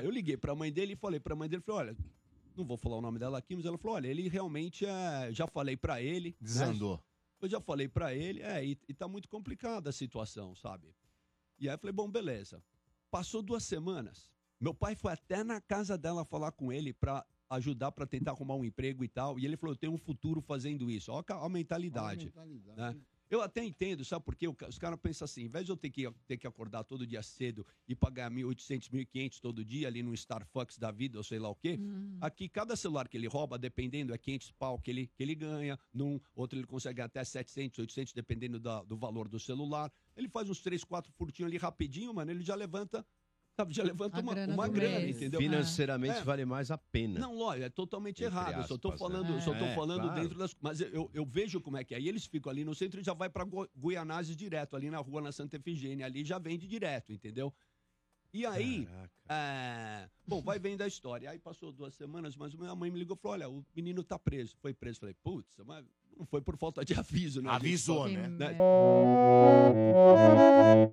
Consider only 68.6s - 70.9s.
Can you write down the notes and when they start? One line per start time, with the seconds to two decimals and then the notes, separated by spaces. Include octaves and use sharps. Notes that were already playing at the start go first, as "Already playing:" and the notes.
Already playing: F#3
68.72 B2
68.95 B3
69.18 B2
69.41 C#4
69.64 A2
69.87 F#3
70.05 F#4
70.10 A2 E4
70.23 D#4
70.33 C#4 E4
70.56 A2 E4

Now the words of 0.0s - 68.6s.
Eu liguei pra mãe dele e falei pra mãe dele, falei, olha, não vou falar o nome dela aqui, mas ela falou, olha, ele realmente é... Já falei pra ele. né? Eu já falei pra ele, é, e, e tá muito complicada a situação, sabe? E aí eu falei, bom, beleza. Passou duas semanas. Meu pai foi até na casa dela falar com ele pra ajudar pra tentar arrumar um emprego e tal. E ele falou, eu tenho um futuro fazendo isso. Olha a mentalidade. né? Eu até entendo, sabe por quê? Os caras pensam assim, em vez de eu ter que, ter que acordar todo dia cedo e pagar 1.800, 1.500 todo dia ali no Starbucks da vida, ou sei lá o quê, aqui cada celular que ele rouba, dependendo, é 500 pau que ele, que ele ganha, num outro ele consegue até 700, 800, dependendo da- do valor do celular. Ele faz uns 3, 4 furtinhos ali rapidinho, mano, ele já levanta, já levanta A uma grana uma grana, mês. entendeu? Financeiramente É. vale mais a pena. Não, lógico, é totalmente Entre errado. Eu só tô aspas, falando, né? eu só tô É, falando claro. dentro das. Mas eu, eu vejo como é que é. E eles ficam ali no centro e já vai pra Goi- Guianazes direto, ali na rua, na Santa Efigênia, ali já vende direto, entendeu? E aí, é, bom, vai vendo a história. Aí passou duas semanas, mas minha mãe me ligou e falou: olha, o menino tá preso. Foi preso. Falei, putz, mas não foi por falta de aviso, né? Gente Avisou, só- né? É.